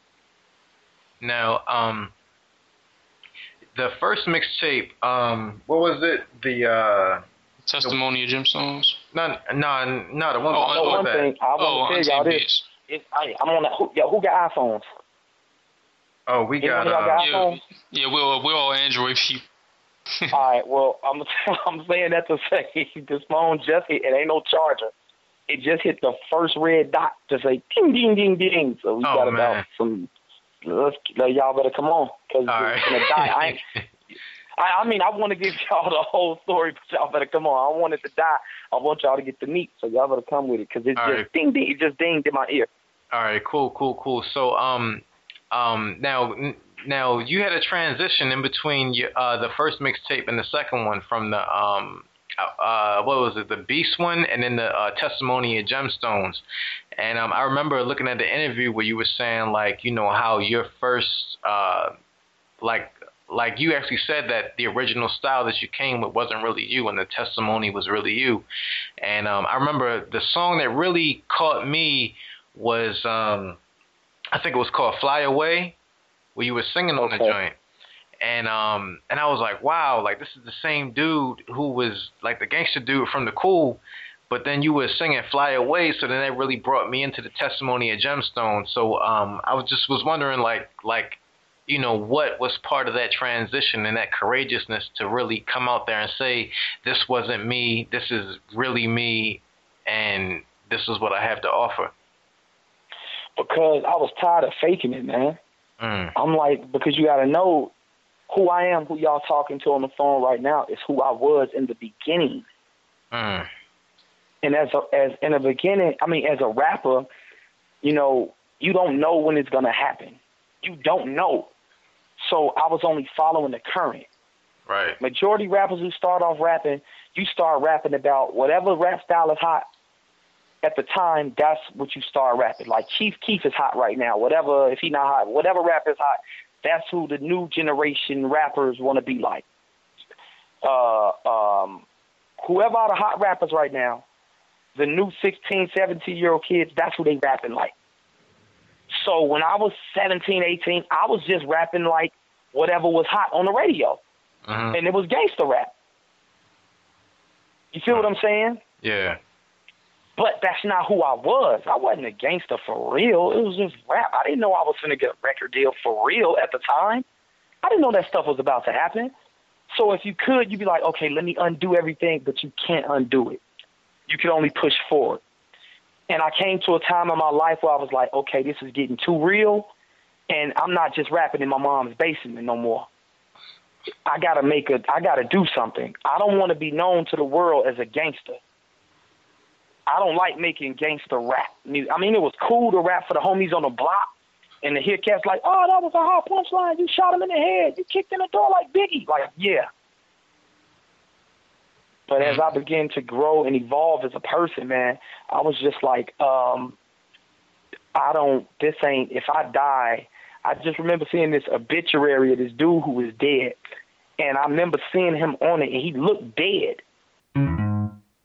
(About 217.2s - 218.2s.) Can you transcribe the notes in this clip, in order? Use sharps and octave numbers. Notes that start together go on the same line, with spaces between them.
C#3
E2
G#2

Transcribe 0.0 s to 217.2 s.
Now, um, the first mixtape, um, what was it? The uh, Testimony of Gemstones. no, no, no, the one. Oh, what oh, was that? thing I Oh, want to tell y'all Untamed this. Beats. It, I, I'm on that. Who, yo, who got iPhones? Oh, we got. one Uh, got Yeah, yeah, we're we're all Android people. All right. Well, I'm I'm saying that to say this phone just hit. It ain't no charger. It just hit the first red dot to say ding ding ding ding. So we Oh, got about some. Let's, y'all better come on because it's gonna die. I. I, I mean, I want to give y'all the whole story, but y'all better come on. I want it to die. I want y'all to get the meat, so y'all better come with it because it's All just right. ding ding. It just dinged in my ear. All right, cool, cool, cool. So, um, um, now, n- now you had a transition in between your, uh, the first mixtape and the second one from the um, uh, uh, what was it, the Beast one, and then the uh, Testimony of Gemstones. And um, I remember looking at the interview where you were saying like, you know, how your first, uh, like, like you actually said that the original style that you came with wasn't really you, and the testimony was really you. And um, I remember the song that really caught me was um I think it was called Fly Away, where you were singing on the joint. And um and I was like, wow, like this is the same dude who was like the gangster dude from the cool, but then you were singing Fly Away, so then that really brought me into the testimony of Gemstone. So um I was just was wondering like like you know what was part of that transition and that courageousness to really come out there and say this wasn't me, this is really me and this is what I have to offer. because I was tired of faking it, man. Mm. I'm like, because you got to know who I am, who y'all talking to on the phone right now is who I was in the beginning. Mm. And as a, as in the beginning, I mean, as a rapper, you know, you don't know when it's gonna happen. You don't know. So I was only following the current. Right. Majority rappers who start off rapping, you start rapping about whatever rap style is hot at the time. That's what you start rapping. Like Chief Keef is hot right now. Whatever, if he not hot, whatever rap is hot, that's who the new generation rappers want to be like. Uh, um, whoever are the hot rappers right now, the new 16, 17 year old kids, that's who they rapping like. So when I was 17, 18, I was just rapping like whatever was hot on the radio Mhm. and it was gangster rap. You feel what I'm saying? Yeah. But that's not who I was. I wasn't a gangster for real. It was just rap. I didn't know I was going to get a record deal for real at the time. I didn't know that stuff was about to happen. So if you could, you'd be like, okay, let me undo everything, but you can't undo it. You can only push forward. And I came to a time in my life where I was like, okay, this is getting too real, and I'm not just rapping in my mom's basement no more. I gotta make a, I gotta do something. I don't want to be known to the world as a gangster. I don't like making gangster rap music. I mean, it was cool to rap for the homies on the block, and to hear cats like, "Oh, that was a hot punchline. You shot him in the head. You kicked in the door like Biggie." Like, yeah. But as I began to grow and evolve as a person, man, I was just like, um, I don't. This ain't. If I die, I just remember seeing this obituary of this dude who was dead, and I remember seeing him on it, and he looked dead